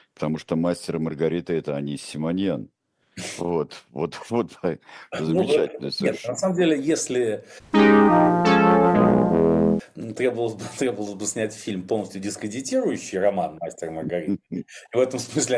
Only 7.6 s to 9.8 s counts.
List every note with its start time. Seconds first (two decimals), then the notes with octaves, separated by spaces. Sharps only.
7.74 G#3 C#4 D#4 G4
8.10 A#1 F3
8.44 G#3 C#4 A4
8.94 B1 G#3
9.31 E2